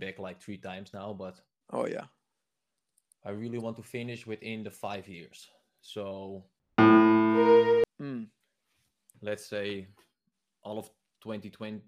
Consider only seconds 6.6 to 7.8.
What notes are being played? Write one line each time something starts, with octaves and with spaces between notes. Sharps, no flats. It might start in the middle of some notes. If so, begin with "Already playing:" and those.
A2
A#4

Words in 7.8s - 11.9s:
mm. let's say all of 2020,